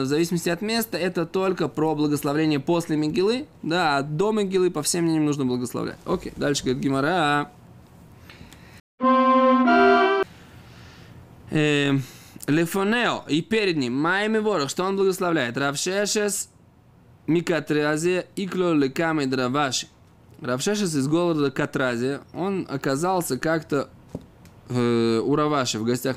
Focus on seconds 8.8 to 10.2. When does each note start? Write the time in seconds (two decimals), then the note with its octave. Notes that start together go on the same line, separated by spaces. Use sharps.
9.03 B3 C4 C5
9.67 E4 G4 F5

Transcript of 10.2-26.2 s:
Э, Лефонео, и перед ним, Майми Ворох, что он благословляет? Равшешес Микатриазе Икло Лекамы Драваши. Равшешес из города Катрази, он оказался как-то в, у Раваши в гостях